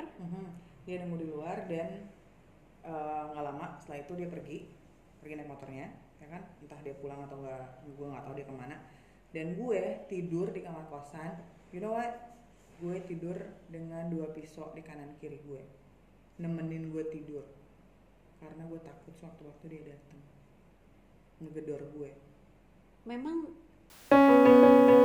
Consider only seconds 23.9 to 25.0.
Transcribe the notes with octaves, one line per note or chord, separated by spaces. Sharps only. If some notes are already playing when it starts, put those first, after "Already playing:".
C#4
B3
B3
C#4
B3